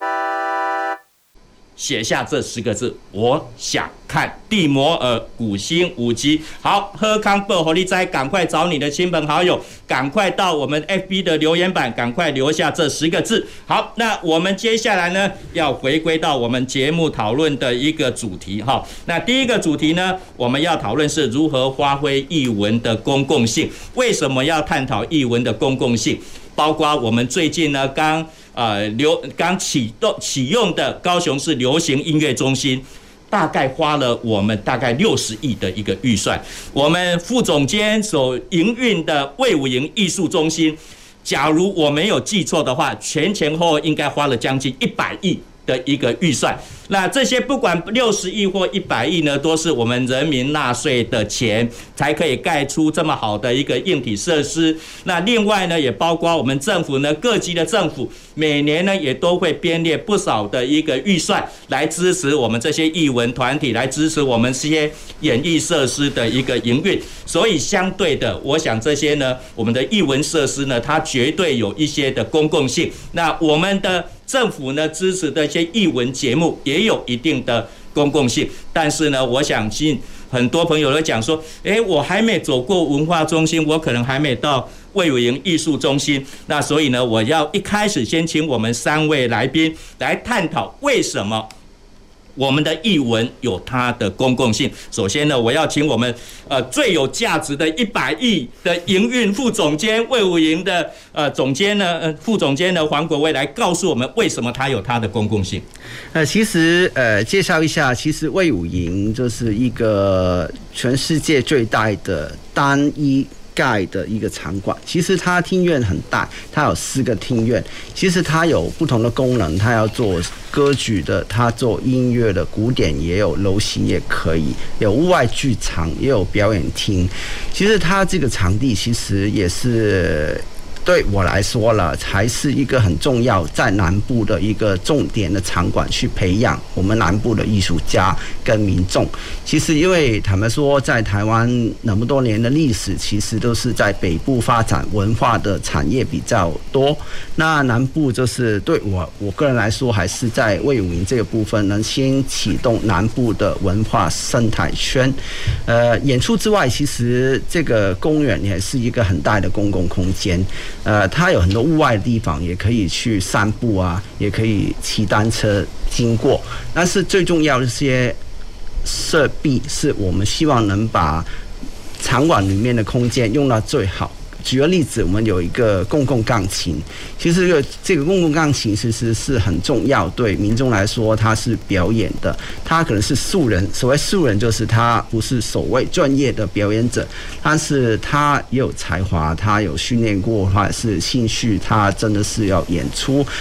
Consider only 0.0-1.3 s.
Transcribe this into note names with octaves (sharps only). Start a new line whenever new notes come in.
E4 G4 B4 D5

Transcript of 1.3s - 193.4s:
写下这十个字，我想看蒂摩尔古新五级。好，喝康贝活力斋，赶快找你的亲朋好友，赶快到我们 FB 的留言板，赶快留下这十个字。好，那我们接下来呢，要回归到我们节目讨论的一个主题哈。那第一个主题呢，我们要讨论是如何发挥译文的公共性。为什么要探讨译文的公共性？包括我们最近呢，刚。呃，流刚启动启用的高雄市流行音乐中心，大概花了我们大概六十亿的一个预算。我们副总监所营运的魏武营艺术中心，假如我没有记错的话，前前后后应该花了将近一百亿的一个预算。那这些不管六十亿或一百亿呢，都是我们人民纳税的钱，才可以盖出这么好的一个硬体设施。那另外呢，也包括我们政府呢，各级的政府每年呢，也都会编列不少的一个预算来支持我们这些艺文团体，来支持我们这些演艺设施的一个营运。所以相对的，我想这些呢，我们的艺文设施呢，它绝对有一些的公共性。那我们的政府呢，支持的一些艺文节目也。有一定的公共性，但是呢，我想信很多朋友都讲说，诶，我还没走过文化中心，我可能还没到魏武营艺术中心，那所以呢，我要一开始先请我们三位来宾来探讨为什么。我们的译文有它的公共性。首先呢，我要请我们呃最有价值的一百亿的营运副总监魏武营的呃总监呢，呃副总监呢黄国威来告诉我们为什么它有它的公共性。呃，其实呃介绍一下，其实魏武营就是一个全世界最大的单一。盖的一个场馆，其实它厅院很大，它有四个厅院。其实它有不同的功能，它要做歌曲的，它做音乐的，古典也有，流行也可以，有户外剧场，也有表演厅。其实它这个场地其实也是。对我来说了，才是一个很重要，在南部的一个重点的场馆，去培养我们南部的艺术家跟民众。其实，因为他们说，在台湾那么多年的历史，其实都是在北部发展文化的产业比较多。那南部就是对我我个人来说，还是在魏武营这个部分，能先启动南部的文化生态圈。呃，演出之外，其实这个公园也是一个很大的公共空间。呃，它有很多户外的地方，也可以去散步啊，也可以骑单车经过。但是最重要的一些设备，是我们希望能把场馆里面的空间用到最好。举个例子，我们有一个公共钢琴，其实这个这个公共钢琴其实是很重要，对民众来说，它是表演的，它可能是素人。所谓素人，就是他不是所谓专业的表演者，但是他也有才华，他有训练过，或者是兴趣，他真的是要演出。